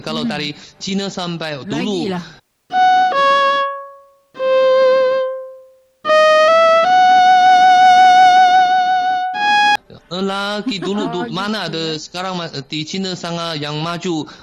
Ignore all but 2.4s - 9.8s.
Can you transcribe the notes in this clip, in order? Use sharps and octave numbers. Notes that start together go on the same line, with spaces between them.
F#5
C#5
C5
D#5
E5
F#5
G#5